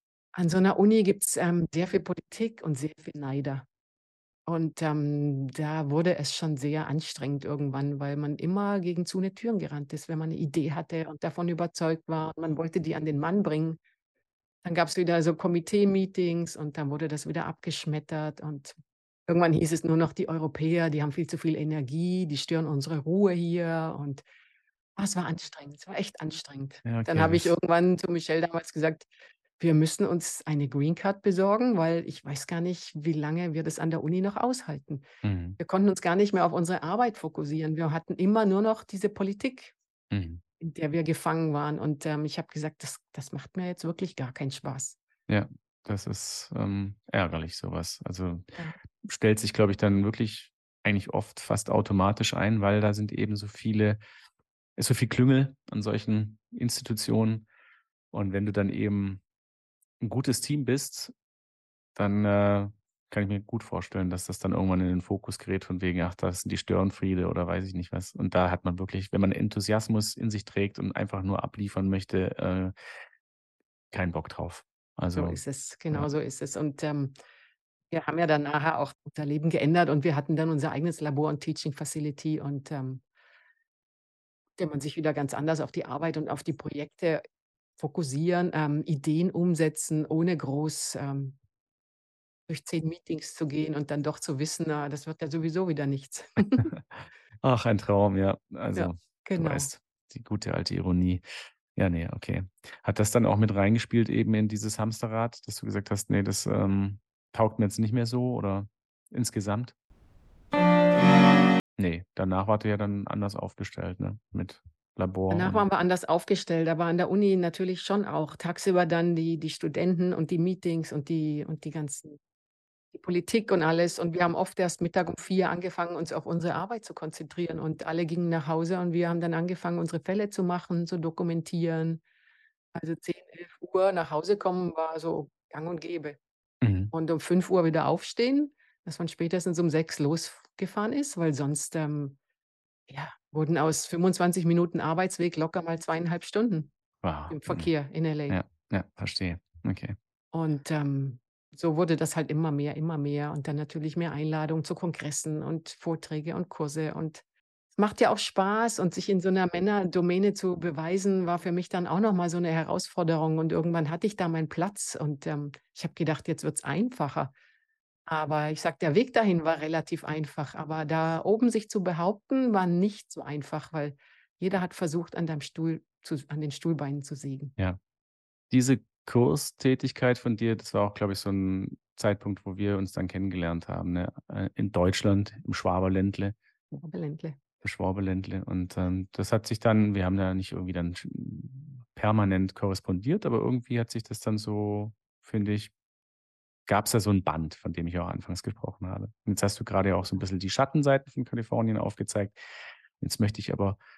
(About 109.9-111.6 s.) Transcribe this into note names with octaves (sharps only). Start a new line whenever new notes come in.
F3 D4
C#3 F#3 A#3